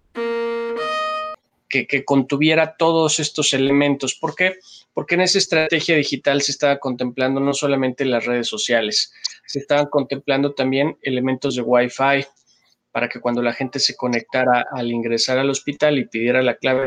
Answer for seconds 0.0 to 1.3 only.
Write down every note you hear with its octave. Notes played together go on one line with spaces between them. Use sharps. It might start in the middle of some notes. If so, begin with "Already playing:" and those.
A#3
D#5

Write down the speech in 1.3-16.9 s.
que, contuviera todos estos elementos. ¿Por qué? Porque en esa estrategia digital se estaba contemplando no solamente las redes sociales, se estaban contemplando también elementos de Wi-Fi para que cuando la gente se conectara al ingresar al hospital y pidiera la clave